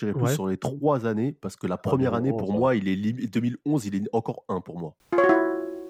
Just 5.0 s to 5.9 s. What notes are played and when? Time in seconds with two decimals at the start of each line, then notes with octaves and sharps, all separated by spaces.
5.13 F4
5.18 C#5
5.24 F#4
5.29 E4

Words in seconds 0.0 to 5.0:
dirais plus Ouais. sur les trois années, parce que la première année, pour 2011, moi, il est lim- 2011, il est encore un pour moi.